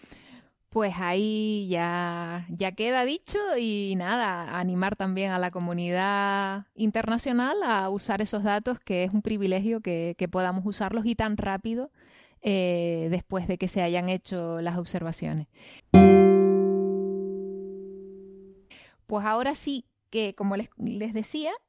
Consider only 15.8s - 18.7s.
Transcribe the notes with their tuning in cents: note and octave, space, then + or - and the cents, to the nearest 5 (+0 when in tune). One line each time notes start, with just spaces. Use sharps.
G3 -25 F4 +0